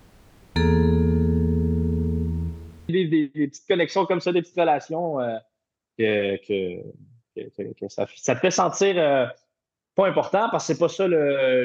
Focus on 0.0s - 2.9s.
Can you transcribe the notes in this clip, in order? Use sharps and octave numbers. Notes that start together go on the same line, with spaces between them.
E2 A#3 G#4 A4